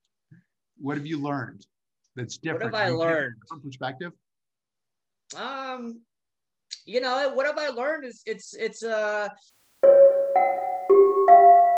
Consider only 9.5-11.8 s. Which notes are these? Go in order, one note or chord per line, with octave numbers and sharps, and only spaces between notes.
C#5
F#5
G4
F5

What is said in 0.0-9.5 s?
What have you learned? that's different? What have I learned? From perspective. Um, you know what have i learned is it's it's a